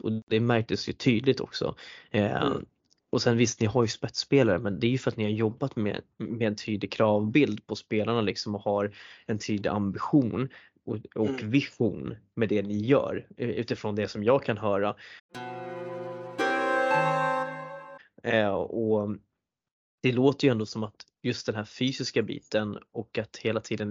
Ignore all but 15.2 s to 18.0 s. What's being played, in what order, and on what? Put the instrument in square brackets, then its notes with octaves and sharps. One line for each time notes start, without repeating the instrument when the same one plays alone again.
[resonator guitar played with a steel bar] B2 [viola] F3
[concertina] C4 C5 [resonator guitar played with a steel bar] E4 G4 A#4 [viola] C#5
[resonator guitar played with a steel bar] D#3 A5